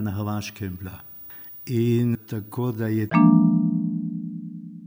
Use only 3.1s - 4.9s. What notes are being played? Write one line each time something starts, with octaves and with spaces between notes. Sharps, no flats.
E3 F3 G#3 A#3 D4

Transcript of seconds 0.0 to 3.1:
na Hrvaškem bila. In tako da je